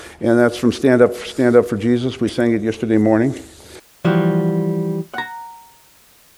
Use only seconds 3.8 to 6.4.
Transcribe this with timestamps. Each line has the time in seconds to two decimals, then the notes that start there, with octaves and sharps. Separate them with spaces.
4.05 E3 F3 G3 F#4
5.14 F#5 A#5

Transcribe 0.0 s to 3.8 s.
And that's from Stand Up, Stand Up for Jesus. We sang it yesterday morning.